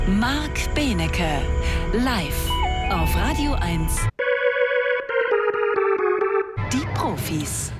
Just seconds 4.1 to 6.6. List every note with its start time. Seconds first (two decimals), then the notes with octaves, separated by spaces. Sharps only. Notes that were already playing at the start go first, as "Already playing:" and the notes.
4.19 B4 C#5
5.09 A#4 C5
5.21 B4
5.31 G#4 A#4
5.54 G#4 A#4
5.76 G4 A4
5.98 F#4 G#4
6.21 G4 A4